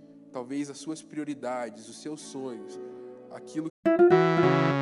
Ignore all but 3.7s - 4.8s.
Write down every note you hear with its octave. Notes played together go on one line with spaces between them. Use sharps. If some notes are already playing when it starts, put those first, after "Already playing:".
E4
F4
E3 F#4
F4
C#3 F#4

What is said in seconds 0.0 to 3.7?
talvez as suas prioridades, os seus sonhos, aquilo